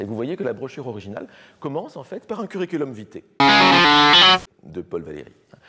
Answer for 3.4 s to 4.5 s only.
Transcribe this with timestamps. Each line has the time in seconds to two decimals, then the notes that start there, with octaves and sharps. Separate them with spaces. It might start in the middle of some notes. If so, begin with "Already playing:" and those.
Already playing: C#3
3.49 G#3
3.60 F#3
3.72 F3
3.84 D3
4.13 F3
4.22 F#3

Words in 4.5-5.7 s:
de Paul Valéry.